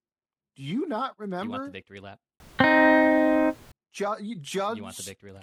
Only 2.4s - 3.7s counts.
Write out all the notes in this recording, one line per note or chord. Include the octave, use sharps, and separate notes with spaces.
C4 D#4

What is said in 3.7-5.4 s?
Ju- you Judd's You want the victory lap?